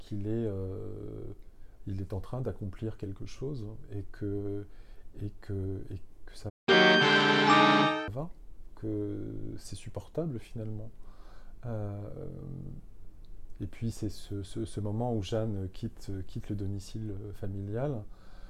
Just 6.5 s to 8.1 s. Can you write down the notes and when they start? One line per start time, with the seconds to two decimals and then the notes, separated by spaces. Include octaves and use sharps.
6.69 F#3 A#3 D#4 G4 G6
7.02 D3 G#3 A4 G5
7.48 D#4 G#5 A#5 D6